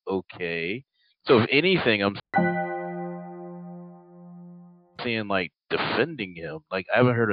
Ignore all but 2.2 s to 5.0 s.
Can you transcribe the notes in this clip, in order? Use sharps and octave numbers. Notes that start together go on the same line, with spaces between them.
F3 D#5 G5 F#6 B6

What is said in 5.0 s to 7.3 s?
seeing like defending him. Like I haven't heard